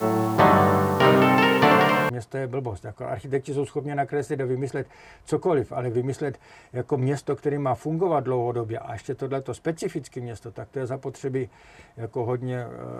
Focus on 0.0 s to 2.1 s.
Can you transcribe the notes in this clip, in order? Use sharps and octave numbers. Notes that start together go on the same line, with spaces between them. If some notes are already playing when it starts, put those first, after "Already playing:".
Already playing: A2 F#3 A3 A4
G2 D3 F#3 A3 D#4
C3 G3 C4 D#4 A#4
A4
A4
A#4
D3 F#3 A3 D4 D5
C5
A#4
C5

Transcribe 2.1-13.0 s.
město je blbost. Jako architekti jsou schopni nakreslit a vymyslet cokoliv, ale vymyslet jako město, které má fungovat dlouhodobě a ještě tohleto specifické město, tak to je zapotřebí jako hodně e,